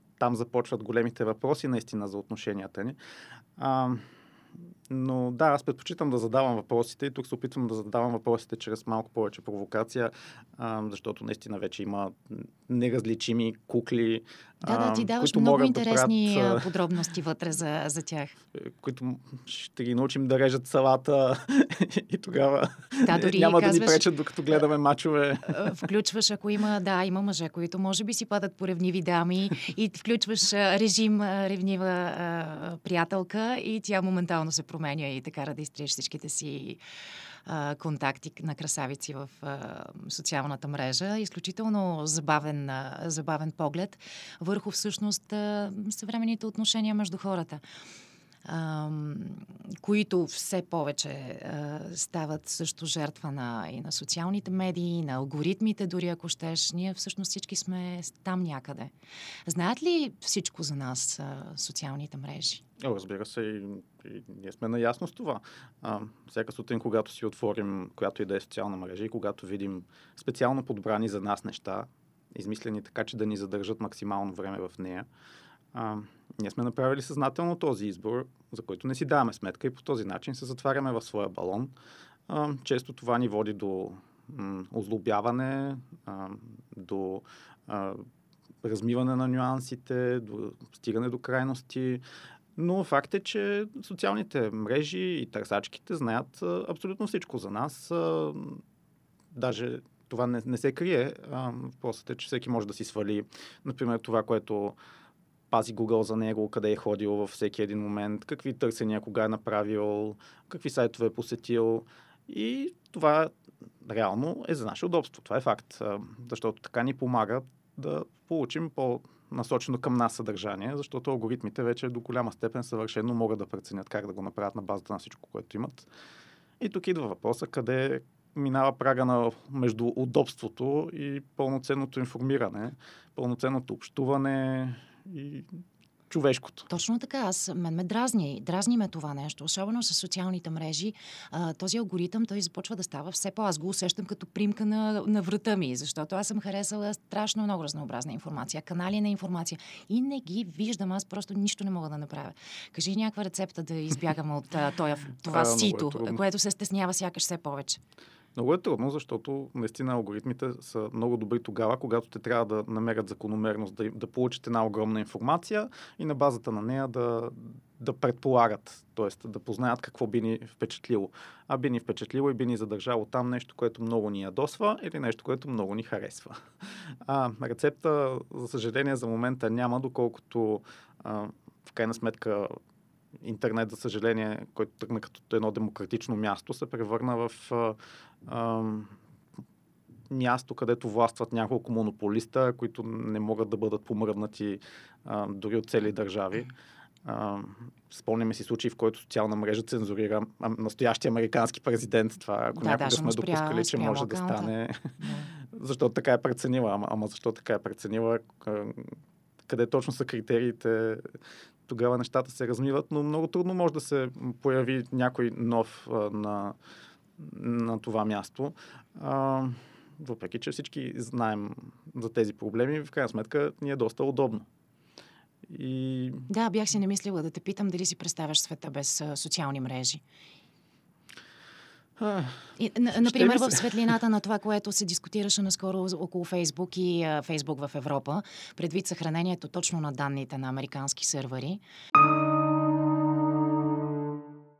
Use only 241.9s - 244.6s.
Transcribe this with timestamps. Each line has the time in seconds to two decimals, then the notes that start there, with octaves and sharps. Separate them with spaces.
241.95 D3 D#4 D#6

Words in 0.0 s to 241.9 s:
там започват големите въпроси наистина за отношенията ни. А, но да, аз предпочитам да задавам въпросите и тук се опитвам да задавам въпросите чрез малко повече провокация, а, защото наистина вече има неразличими кукли. Да, да, ти даваш много интересни да правят, подробности вътре за, за тях. Които ще ги научим да режат салата и тогава да, дори няма казваш, да ни пречат, докато гледаме мачове. Включваш, ако има, да, има мъже, които може би си падат по ревниви дами и включваш режим ревнива приятелка и тя моментално се променя и така да изтриеш всичките си а, контакти на красавици в а, социалната мрежа. Изключително забавен, а, забавен поглед върху всъщност а, съвременните отношения между хората които все повече стават също жертва на, и на социалните медии, на алгоритмите, дори ако щеш. Ние всъщност всички сме там някъде. Знаят ли всичко за нас социалните мрежи? О, разбира се, и, и ние сме наясно с това. А, всяка сутрин, когато си отворим която и да е социална мрежа и когато видим специално подбрани за нас неща, измислени така, че да ни задържат максимално време в нея, а, ние сме направили съзнателно този избор, за който не си даваме сметка и по този начин се затваряме в своя балон. А, често това ни води до м- озлобяване, а, до а, размиване на нюансите, до стигане до крайности. Но факт е, че социалните мрежи и търсачките знаят абсолютно всичко за нас. Даже това не, не се крие. Въпросът е, че всеки може да си свали, например, това, което пази Google за него, къде е ходил във всеки един момент, какви търсения кога е направил, какви сайтове е посетил. И това реално е за наше удобство. Това е факт. Защото така ни помага да получим по-насочено към нас съдържание, защото алгоритмите вече до голяма степен съвършено могат да преценят как да го направят на базата на всичко, което имат. И тук идва въпроса къде минава прага на, между удобството и пълноценното информиране, пълноценното общуване и човешкото. Точно така. Аз, мен ме дразни. Дразни ме това нещо. Особено с социалните мрежи. А, този алгоритъм, той започва да става все по... Аз го усещам като примка на, на врата ми, защото аз съм харесала страшно много разнообразна информация, канали на информация и не ги виждам. Аз просто нищо не мога да направя. Кажи някаква рецепта да избягам от това, това е сито, е което се стеснява сякаш все повече. Много е трудно, защото наистина алгоритмите са много добри тогава, когато те трябва да намерят закономерност, да, да получат една огромна информация и на базата на нея да, да предполагат, т.е. да познаят какво би ни впечатлило. А би ни впечатлило и би ни задържало там нещо, което много ни ядосва или нещо, което много ни харесва. А, рецепта, за съжаление, за момента няма, доколкото а, в крайна сметка интернет, за съжаление, който тръгна като едно демократично място, се превърна в а, а, място, където властват няколко монополиста, които не могат да бъдат помръднати а, дори от цели държави. А, спомняме си случаи, в който социална мрежа цензурира а, настоящия американски президент. Това, ако да, някога сме спря, допускали, че може да стане. защо така е преценила? Ама, ама защо така е преценила? Къде точно са критериите тогава нещата се размиват, но много трудно може да се появи някой нов а, на, на това място. А, въпреки, че всички знаем за тези проблеми, в крайна сметка ни е доста удобно. И... Да, бях си намислила да те питам дали си представяш света без а, социални мрежи. И, например, в светлината на това, което се дискутираше наскоро около Фейсбук и Фейсбук в Европа, предвид съхранението точно на данните на американски сървъри,